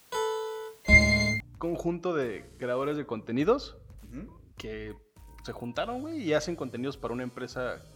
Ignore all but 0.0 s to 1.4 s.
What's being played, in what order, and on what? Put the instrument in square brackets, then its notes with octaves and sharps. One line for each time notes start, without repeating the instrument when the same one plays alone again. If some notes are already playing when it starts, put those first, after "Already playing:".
[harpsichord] A4 B4
[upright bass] D2 A2 [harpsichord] G#3 [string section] C7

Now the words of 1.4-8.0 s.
conjunto de creadores de contenidos que se juntaron, güey, y hacen contenidos para una empresa.